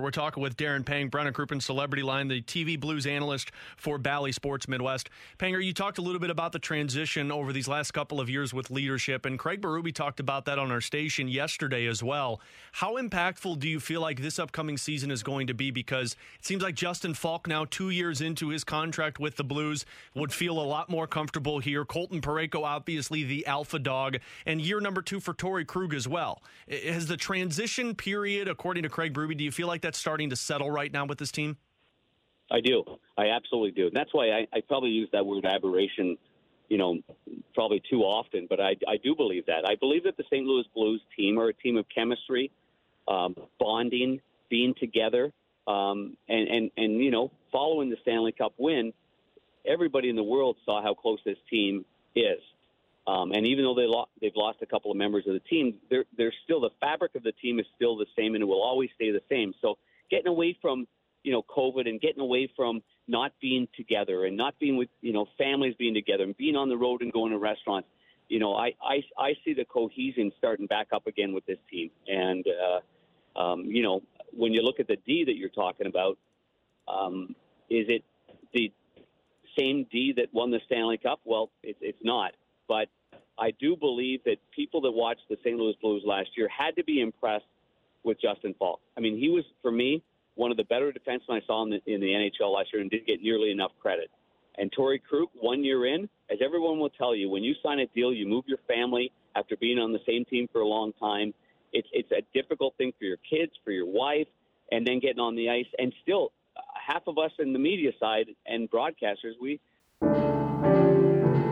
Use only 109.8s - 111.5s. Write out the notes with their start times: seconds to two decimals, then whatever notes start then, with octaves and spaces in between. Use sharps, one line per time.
110.02 C#2 C#3 E3 A3 D4
110.61 D3 F3 C#4 G4 D5
111.22 C#3 E3 A3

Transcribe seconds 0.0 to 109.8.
We're talking with Darren Pang, Brennan Crouppen, Celebrity Line, the TV Blues analyst for Bally Sports Midwest. Panger, you talked a little bit about the transition over these last couple of years with leadership, and Craig Berube talked about that on our station yesterday as well. How impactful do you feel like this upcoming season is going to be? Because it seems like Justin Faulk, now two years into his contract with the Blues, would feel a lot more comfortable here. Colton Parayko, obviously the alpha dog, and year number two for Torey Krug as well. Has the transition period, according to Craig Berube, do you feel like that's starting to settle right now with this team? I do. I absolutely do. And that's why I, I probably use that word aberration, you know, probably too often. But I, I do believe that. I believe that the St. Louis Blues team are a team of chemistry, um, bonding, being together, um, and, and, and, you know, following the Stanley Cup win, everybody in the world saw how close this team is. Um, and even though they lo- they've lost a couple of members of the team, they're, they're still the fabric of the team is still the same, and it will always stay the same. So getting away from you know COVID and getting away from not being together and not being with you know families being together and being on the road and going to restaurants. You know, I I, I see the cohesion starting back up again with this team, and uh, um, you know when you look at the D that you're talking about, um, is it the same D that won the Stanley Cup? Well, it's it's not, but I do believe that people that watched the St. Louis Blues last year had to be impressed with Justin Faulk. I mean, he was for me one of the better defensemen I saw in the, in the NHL last year and didn't get nearly enough credit. And Torey Krug, one year in, as everyone will tell you, when you sign a deal, you move your family after being on the same team for a long time. It's it's a difficult thing for your kids, for your wife, and then getting on the ice. And still, uh, half of us in the media side and broadcasters, we